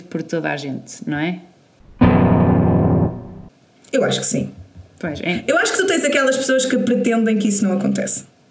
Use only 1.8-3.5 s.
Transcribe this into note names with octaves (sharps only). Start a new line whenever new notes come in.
D#1 F#2 F3 B3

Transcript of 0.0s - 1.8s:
por toda a gente, não é?